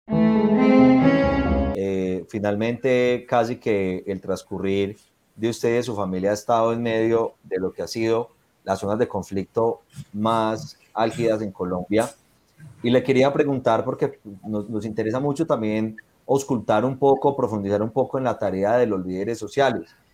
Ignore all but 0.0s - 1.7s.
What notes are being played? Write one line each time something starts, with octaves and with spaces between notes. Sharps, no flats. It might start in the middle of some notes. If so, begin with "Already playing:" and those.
E3 A3
G#3
G#3 C4
C3
E3 C#4
C2
C#2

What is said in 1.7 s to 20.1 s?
finalmente, casi que el transcurrir de usted y su familia ha estado en medio de lo que ha sido las zonas de conflicto más álgidas en Colombia. Y le quería preguntar, porque nos, nos interesa mucho también auscultar un poco, profundizar un poco en la tarea de los líderes sociales.